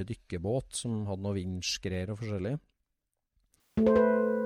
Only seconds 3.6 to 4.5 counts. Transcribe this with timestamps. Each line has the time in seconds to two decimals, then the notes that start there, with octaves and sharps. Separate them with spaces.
3.77 A3
3.87 C5
3.96 B4